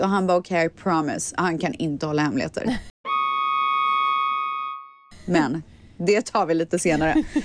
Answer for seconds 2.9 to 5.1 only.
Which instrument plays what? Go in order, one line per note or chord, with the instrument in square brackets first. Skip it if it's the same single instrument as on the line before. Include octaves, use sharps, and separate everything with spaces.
[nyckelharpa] C#6 D#6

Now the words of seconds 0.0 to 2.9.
och han bara okej, I promise. Han kan inte hålla hemligheter.